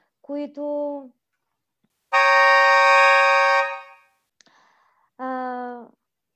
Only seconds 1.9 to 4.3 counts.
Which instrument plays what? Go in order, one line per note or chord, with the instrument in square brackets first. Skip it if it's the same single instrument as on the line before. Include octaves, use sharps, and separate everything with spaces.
[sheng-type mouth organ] C#5 G5 A#5 D#6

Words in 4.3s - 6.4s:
а,